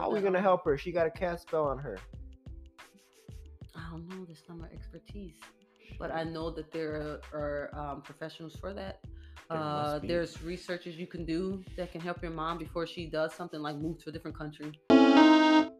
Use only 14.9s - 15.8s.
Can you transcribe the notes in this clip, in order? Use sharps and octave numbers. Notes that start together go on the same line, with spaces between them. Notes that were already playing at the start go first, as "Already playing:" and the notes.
Already playing: C4 C#4 E4 A4 C5 E5
D#4